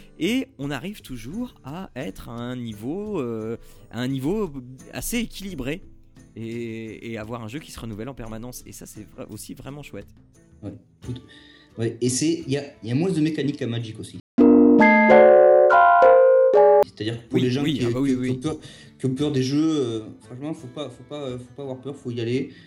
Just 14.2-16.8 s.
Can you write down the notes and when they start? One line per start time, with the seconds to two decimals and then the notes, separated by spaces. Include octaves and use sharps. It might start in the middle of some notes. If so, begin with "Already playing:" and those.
14.38 B3 D4 F4 A#4
14.79 A3 D#5 A5 G#6 C7
15.09 F#4 A4 C5 D5 F#5
15.70 F5 G5 B5 C6 F6 F#6
16.02 A#4 C5
16.54 G#4 D5 G#5